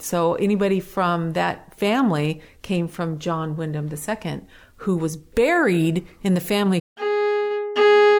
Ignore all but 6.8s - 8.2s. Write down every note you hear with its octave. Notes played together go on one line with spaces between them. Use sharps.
G#4
G#4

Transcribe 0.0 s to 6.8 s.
So anybody from that family came from John Wyndham II, who was buried in the family